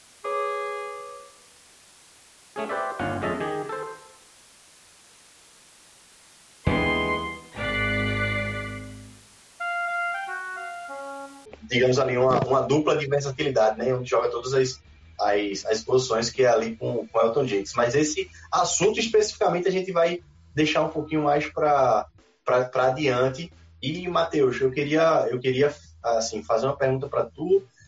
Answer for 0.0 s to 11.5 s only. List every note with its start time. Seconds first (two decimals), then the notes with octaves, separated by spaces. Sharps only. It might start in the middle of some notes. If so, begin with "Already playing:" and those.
0.24 G#4 B4 C#5 D6
2.56 A3 C#4 G#4
2.69 G4 B4 C5 D5 E5
2.99 G1 D#2 C#4 F4 F#5
3.22 F2 G#3 C#4 D#5 E5 A5
3.41 D#3 G4 G#4
3.69 A4 C5
6.67 D#2 E3 G3 G#3 B3 D4 C6
7.56 G#1 D5 D6 F#6 B6 C7
9.60 F5
9.88 F5
10.14 G5
10.28 F#4
10.56 F5
10.89 C#4